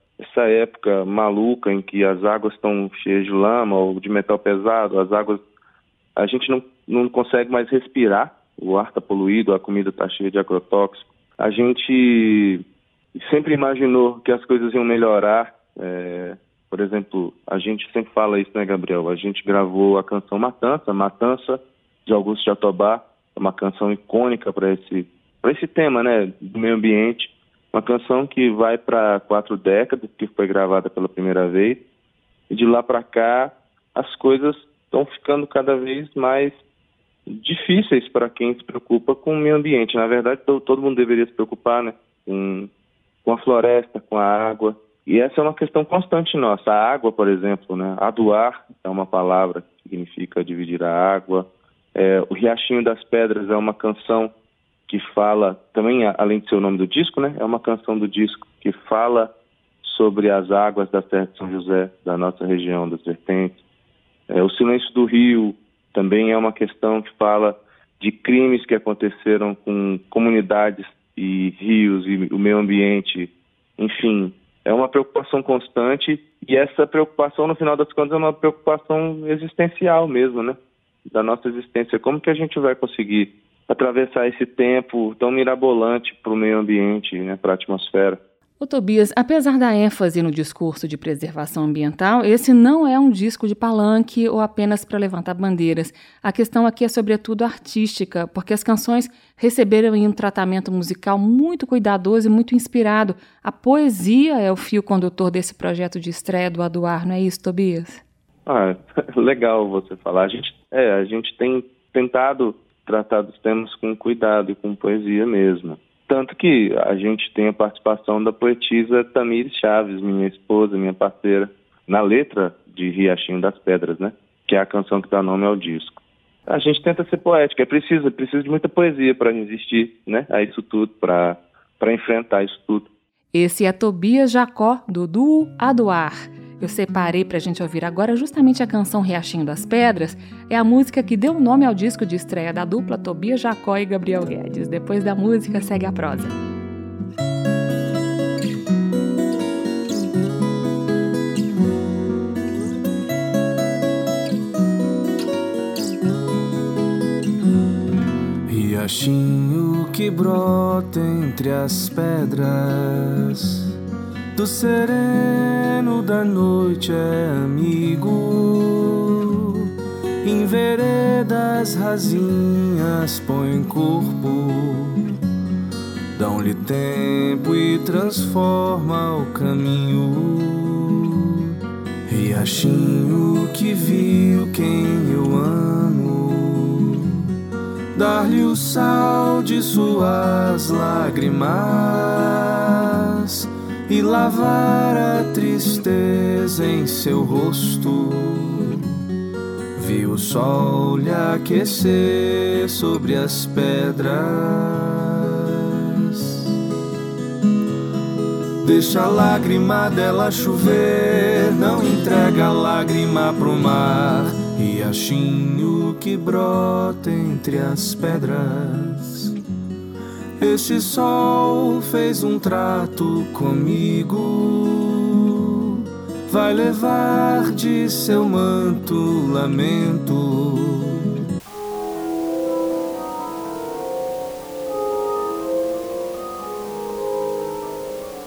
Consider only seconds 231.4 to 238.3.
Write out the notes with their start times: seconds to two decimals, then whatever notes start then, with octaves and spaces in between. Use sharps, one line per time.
231.46 G#3 G4
231.71 E3 F#4
231.91 E3 F4 F#4
232.19 C3
232.45 G3 E4
232.69 B2 D4
232.93 F#3 D#4
233.18 D3 E4
233.43 D#3 F4
233.67 C3 F#4
233.93 F#3
234.17 D3
234.41 F3 G4
234.66 C#3 G#4
234.91 F#3 A#4
235.04 D#5
235.15 A2 D5
235.28 C5
235.40 F3 C5
235.57 C5
235.65 A#2
235.74 D5
235.90 G3 C#5
236.14 B2 D#5
236.38 G#3 D5
236.64 D#3
236.88 G#3 C5
237.05 B4
237.12 D#3
237.37 D#3 A4
237.54 C#5
237.62 C3 D5
237.87 G3 C#5
237.99 C#5 D5
238.12 D3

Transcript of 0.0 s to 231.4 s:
essa época maluca em que as águas estão cheias de lama ou de metal pesado, as águas a gente não, não consegue mais respirar, o ar está poluído, a comida está cheia de agrotóxicos. A gente sempre imaginou que as coisas iam melhorar. É, por exemplo, a gente sempre fala isso, né, Gabriel? A gente gravou a canção Matança, Matança de Augusto Jatobá, uma canção icônica para esse, esse tema, né, do meio ambiente. Uma canção que vai para quatro décadas, que foi gravada pela primeira vez, e de lá para cá as coisas estão ficando cada vez mais difíceis para quem se preocupa com o meio ambiente. Na verdade, todo, mundo deveria se preocupar né, com, com a floresta, com a água. E essa é uma questão constante nossa. A água, por exemplo, né, aduar é uma palavra que significa dividir a água. É, o Riachinho das Pedras é uma canção que fala, também além de ser o nome do disco, né, é uma canção do disco que fala sobre as águas da Serra de São José, da nossa região, das vertentes. É, o Silêncio do Rio também é uma questão que fala de crimes que aconteceram com comunidades e rios e o meio ambiente, enfim, é uma preocupação constante e essa preocupação, no final das contas, é uma preocupação existencial mesmo, né? Da nossa existência. Como que a gente vai conseguir atravessar esse tempo tão mirabolante para o meio ambiente, né, para a atmosfera. O Tobias, apesar da ênfase no discurso de preservação ambiental, esse não é um disco de palanque ou apenas para levantar bandeiras. A questão aqui é sobretudo artística, porque as canções receberam um tratamento musical muito cuidadoso e muito inspirado. A poesia é o fio condutor desse projeto de estreia do Aduar, não é isso, Tobias? Ah, legal você falar. A gente, é, a gente tem tentado tratar dos temas com cuidado e com poesia mesmo. Tanto que a gente tem a participação da poetisa Tamires Chaves, minha esposa, minha parceira, na letra de Riachinho das Pedras, né? Que é a canção que dá nome ao disco. A gente tenta ser poética, é preciso, é preciso de muita poesia para resistir, né? A isso tudo, para enfrentar isso tudo. Esse é Tobias Jacó, do duo Adoar. Eu separei para a gente ouvir agora justamente a canção Riachinho das Pedras. É a música que deu nome ao disco de estreia da dupla Tobias Jacó e Gabriel Guedes. Depois da música, segue a prosa. Riachinho que brota entre as pedras do sereno da noite é amigo. Em veredas rasinhas põe corpo, dão-lhe tempo e transforma o caminho. Riachinho que viu quem eu amo, dar-lhe o sal de suas lágrimas e lavar a tristeza em seu rosto. Vi o sol lhe aquecer sobre as pedras. Deixa a lágrima dela chover, não entrega a lágrima pro mar, riachinho que brota entre as pedras. Este sol fez um trato comigo, vai levar de seu manto lamento